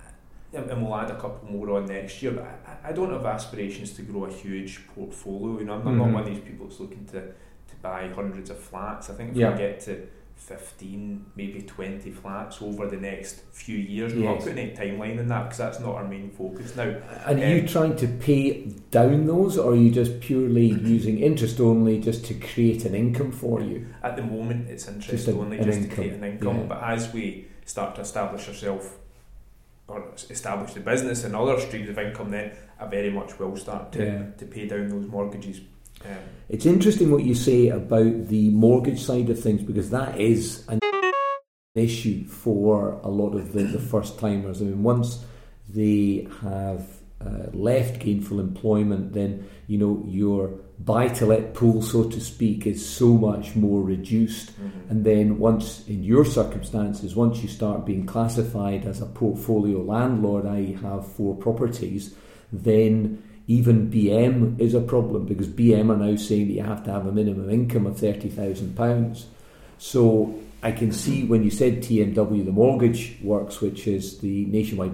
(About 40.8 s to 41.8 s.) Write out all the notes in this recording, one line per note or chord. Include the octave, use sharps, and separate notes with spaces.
G#4
G4
F#4
C#5